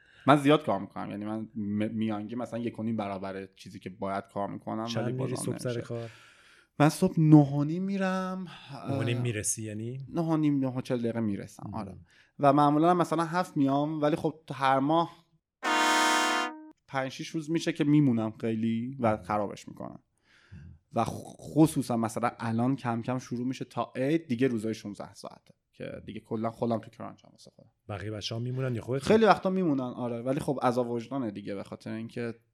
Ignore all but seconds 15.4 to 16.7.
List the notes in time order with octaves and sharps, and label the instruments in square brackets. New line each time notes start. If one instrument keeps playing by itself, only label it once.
[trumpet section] A3 B3 F4 [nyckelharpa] D#4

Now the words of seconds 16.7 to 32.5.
پنج شیش روز میشه که میمونم خیلی و خرابش می‌کنم. و خصوصا مثلا الان کم کم شروع میشه تا عید دیگه روزای 16 ساعته که دیگه کلا خودم تو کرانچ هم واسه خودم. بقیه بچه‌ها میمونن یا خودت خیلی وقتا میمونن آره. ولی خب از وجدانه دیگه به خاطر اینکه